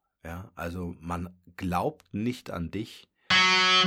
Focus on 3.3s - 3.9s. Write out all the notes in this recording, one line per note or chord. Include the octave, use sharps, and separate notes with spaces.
F#3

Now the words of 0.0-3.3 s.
Ja, also man glaubt nicht an dich,